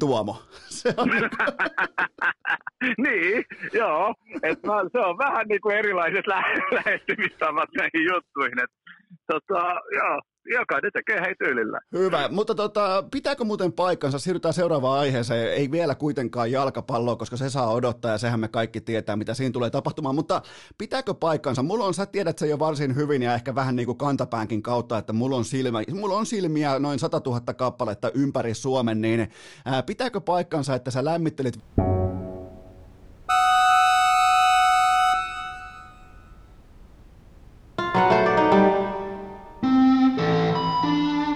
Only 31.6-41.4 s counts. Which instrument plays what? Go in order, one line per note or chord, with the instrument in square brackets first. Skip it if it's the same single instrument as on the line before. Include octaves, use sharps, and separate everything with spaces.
[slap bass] F#2
[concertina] F#5 D#6 E6
[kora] F4
F#3 B3 F#5
A3 C5
D5
D#4
G3
[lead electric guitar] C4
E3 A4
B5
D4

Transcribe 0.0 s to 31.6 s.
Tuomo. Se on... niin, joo, että se on vähän niin kuin erilaiset lähestymistavat näihin juttuihin. Et, tota, joo, jokainen tekee hei tyylillä. Hyvä, mutta tota, pitääkö muuten paikkansa, siirrytään seuraavaan aiheeseen, ei vielä kuitenkaan jalkapalloa, koska se saa odottaa ja sehän me kaikki tietää, mitä siinä tulee tapahtumaan, mutta pitääkö paikkansa, mulla on, sä tiedät se jo varsin hyvin ja ehkä vähän niin kuin kantapäänkin kautta, että mulla on, silmä, mulla on silmiä noin 100 000 kappaletta ympäri Suomen, niin ää, pitääkö paikkansa, että sä lämmittelit